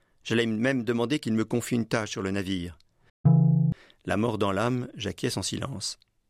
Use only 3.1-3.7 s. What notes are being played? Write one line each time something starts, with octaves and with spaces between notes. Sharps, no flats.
C#3 E3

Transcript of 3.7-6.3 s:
La mort dans l'âme, j'acquiesce en silence.